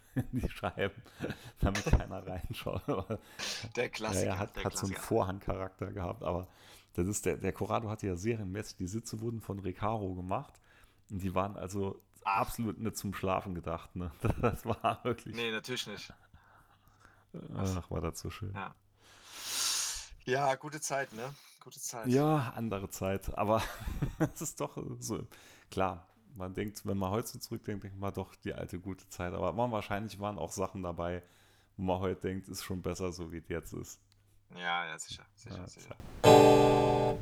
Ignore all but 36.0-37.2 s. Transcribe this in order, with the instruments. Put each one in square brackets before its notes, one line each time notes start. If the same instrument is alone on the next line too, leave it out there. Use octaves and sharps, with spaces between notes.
[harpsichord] B2 D3 G#3 G4